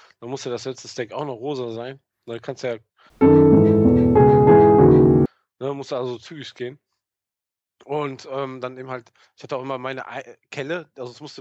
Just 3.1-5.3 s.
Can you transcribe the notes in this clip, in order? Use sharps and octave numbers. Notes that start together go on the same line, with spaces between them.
F#2 D#3 A4
G#2 E3
E2 B2
C#2 B2 G#4
G#2 E3 G#4
D#2 C#3 E3 F#4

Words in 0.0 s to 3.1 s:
dann muss ja das letzte Steak auch noch rosa sein. Dann kannst ja,